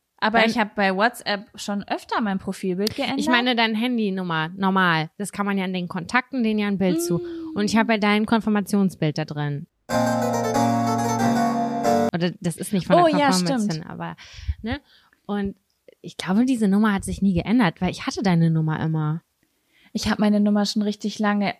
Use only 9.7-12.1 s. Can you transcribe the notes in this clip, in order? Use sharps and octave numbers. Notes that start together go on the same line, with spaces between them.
A#2 F3 G#3 C4 C5
C5
B4
A#4
A4
A#2 F#3 A#3 C#4 G#4
A4
G#4
A#4
A4
C#2 C#3 F3 A#3 G4
F#4
G2 D3 G3 A#3 F4